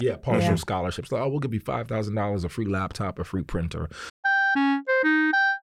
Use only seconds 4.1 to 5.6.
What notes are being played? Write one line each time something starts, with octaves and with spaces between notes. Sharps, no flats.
G5
C#4
C5
D#4
G5